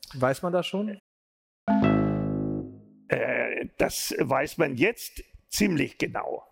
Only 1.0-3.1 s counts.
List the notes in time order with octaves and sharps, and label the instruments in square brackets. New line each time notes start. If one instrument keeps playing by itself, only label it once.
[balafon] G#3 C4
[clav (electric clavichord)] G#1 E5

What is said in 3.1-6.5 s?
Äh, das weiß man jetzt ziemlich genau.